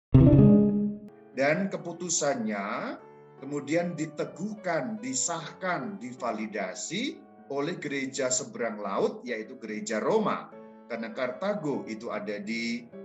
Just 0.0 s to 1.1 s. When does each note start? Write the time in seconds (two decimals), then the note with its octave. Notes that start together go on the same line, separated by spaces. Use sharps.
0.14 C3
0.20 E3
0.26 D4
0.33 C#3
0.39 G#3